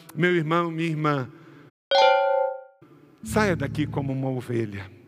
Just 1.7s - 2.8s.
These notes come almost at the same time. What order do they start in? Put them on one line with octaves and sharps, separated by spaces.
C#5 G5 A5 C5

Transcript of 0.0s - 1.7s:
meu irmão, minha irmã,